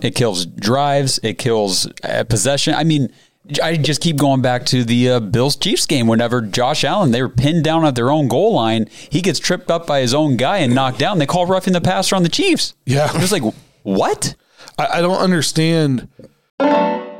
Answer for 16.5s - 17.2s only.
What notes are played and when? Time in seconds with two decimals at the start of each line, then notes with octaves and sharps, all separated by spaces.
16.60 C#4
16.64 D4
16.67 B3
16.71 A3
16.75 F#3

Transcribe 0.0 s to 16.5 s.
It kills drives. It kills uh, possession. I mean, I just keep going back to the uh, Bills Chiefs game. Whenever Josh Allen they were pinned down at their own goal line, he gets tripped up by his own guy and knocked down. They call roughing the passer on the Chiefs. Yeah. I'm just like what? I, I don't understand